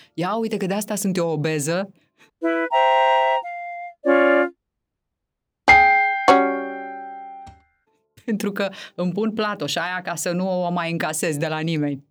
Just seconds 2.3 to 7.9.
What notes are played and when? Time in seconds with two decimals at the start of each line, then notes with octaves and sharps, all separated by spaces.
2.42 E4 B4
2.71 C5 E5 G5 A#5
3.43 F5
4.04 C#4 F4 C#5 D5
5.68 G#4 G5 C7
6.28 G3 C#4 F#4